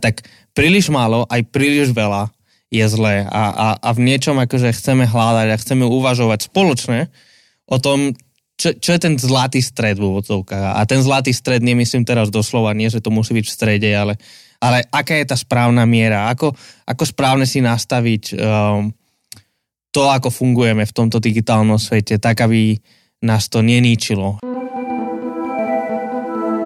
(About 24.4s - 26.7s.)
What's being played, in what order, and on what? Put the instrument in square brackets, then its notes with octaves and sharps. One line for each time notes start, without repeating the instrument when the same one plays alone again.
[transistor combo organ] B3
[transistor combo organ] C4 [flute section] G5
[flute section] G5
[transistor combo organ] B3
[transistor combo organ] B3 [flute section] E4
[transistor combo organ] A3
[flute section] B4
[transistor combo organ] B3 [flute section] E4
[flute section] G5
[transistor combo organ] C4
[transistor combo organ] A3 [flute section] E5
[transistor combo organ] B3
[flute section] B4
[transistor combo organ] A3 [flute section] G5
[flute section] B4
[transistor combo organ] B3
[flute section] E4
[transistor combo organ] A3 [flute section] E5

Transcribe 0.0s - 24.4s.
tak príliš málo, aj príliš veľa je zlé a, a, a v niečom akože chceme hľadať a chceme uvažovať spoločne o tom, čo, čo je ten zlatý stred v úvodzovkách. A ten zlatý stred nemyslím teraz doslova, nie, že to musí byť v strede, ale, ale aká je tá správna miera, ako, ako správne si nastaviť um, to, ako fungujeme v tomto digitálnom svete, tak aby nás to neníčilo.